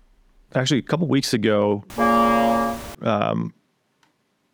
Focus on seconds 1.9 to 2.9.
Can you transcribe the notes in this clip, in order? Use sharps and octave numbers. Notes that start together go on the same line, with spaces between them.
A#2 C#3 A#3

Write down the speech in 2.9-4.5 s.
Um,